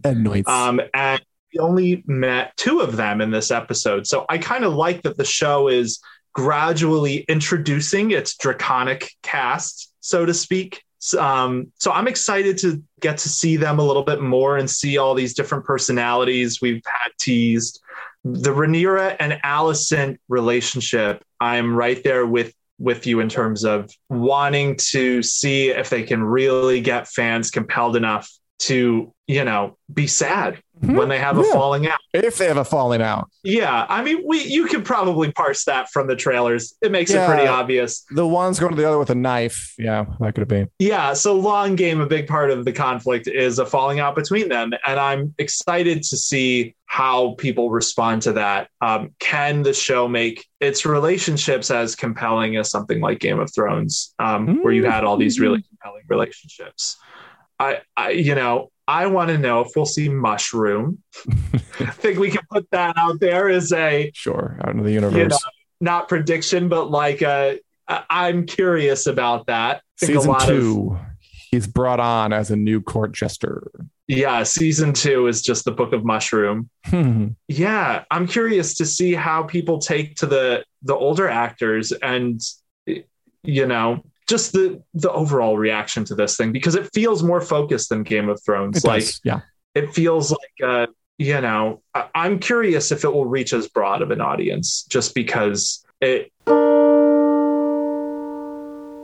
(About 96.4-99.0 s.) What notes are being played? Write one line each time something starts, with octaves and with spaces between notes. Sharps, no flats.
D4 A#4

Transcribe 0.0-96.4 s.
Annoyed. Um, and we only met two of them in this episode. So I kind of like that the show is gradually introducing its draconic cast, so to speak. Um, so I'm excited to get to see them a little bit more and see all these different personalities we've had teased. The Rhaenyra and Alicent relationship, I'm right there with with you in terms of wanting to see if they can really get fans compelled enough to, you know, be sad Mhm. when they have a falling out. if they have a falling out. Yeah, I mean, we you can probably parse that from the trailers. It makes Yeah. it pretty obvious. The one's going to the other with a knife. Yeah, that could have been. Yeah, so long game, a big part of the conflict is a falling out between them, and I'm excited to see how people respond to that. Um, can the show make its relationships as compelling as something like Game of Thrones, um, where you had all these really compelling relationships? I, I you know, I want to know if we'll see Mushroom. I think we can put that out there as a Sure, out into the universe. you know, not prediction, but like uh, I'm curious about that. Season two. he's brought on as a new court jester. Yeah, season two is just the Book of Mushroom. yeah, I'm curious to see how people take to the the older actors and you know just the the overall reaction to this thing because it feels more focused than Game of Thrones. It like, does, yeah, it feels like uh, you know. I, I'm curious if it will reach as broad of an audience, just because it